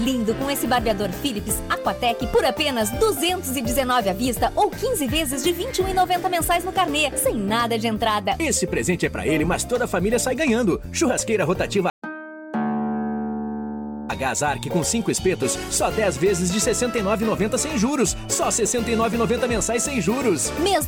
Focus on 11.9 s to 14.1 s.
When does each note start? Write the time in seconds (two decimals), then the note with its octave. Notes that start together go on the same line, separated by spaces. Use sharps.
12.03 D#4
12.54 D2